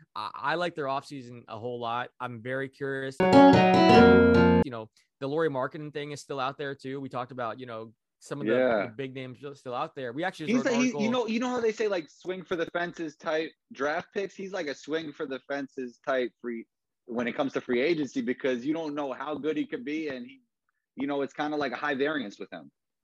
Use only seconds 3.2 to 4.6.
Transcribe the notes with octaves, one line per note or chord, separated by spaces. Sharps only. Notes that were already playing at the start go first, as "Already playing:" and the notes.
Already playing: F#3
C#4
F#3 D#4
E4
B3
F2 A#3
F3